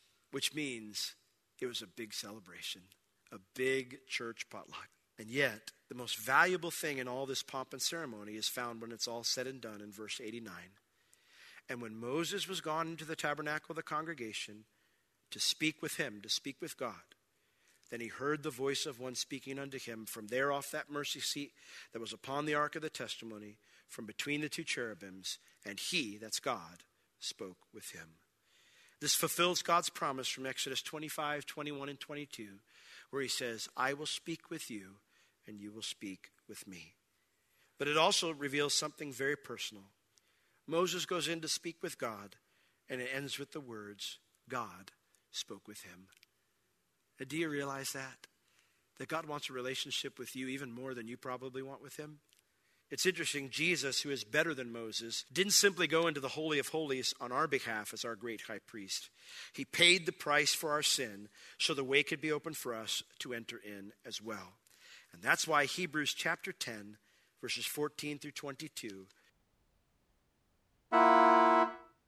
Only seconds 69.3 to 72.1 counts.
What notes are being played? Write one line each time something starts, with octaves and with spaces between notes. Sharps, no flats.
A#3 E4 F4 E5 F#5